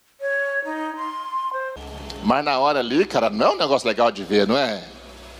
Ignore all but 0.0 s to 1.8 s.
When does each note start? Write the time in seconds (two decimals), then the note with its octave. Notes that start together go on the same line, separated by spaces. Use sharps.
0.21 C#5
0.65 D#4
0.97 C6
1.53 C5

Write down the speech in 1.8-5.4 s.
Mas na hora ali, cara, não é um negócio legal de ver, não é?